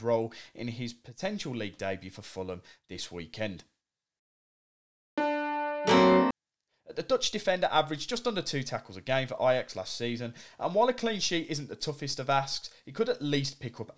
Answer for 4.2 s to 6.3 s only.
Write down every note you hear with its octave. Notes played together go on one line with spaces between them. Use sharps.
D4
F#3 A3 A#3 C4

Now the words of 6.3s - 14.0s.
The Dutch defender averaged just under two tackles a game for Ajax last season, and while a clean sheet isn't the toughest of asks, he could at least pick up